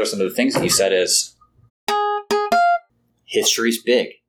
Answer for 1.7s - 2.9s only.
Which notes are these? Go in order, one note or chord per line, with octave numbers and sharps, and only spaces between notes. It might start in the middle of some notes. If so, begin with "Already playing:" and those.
G#4
G#4
F5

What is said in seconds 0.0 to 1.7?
some of the things that you said is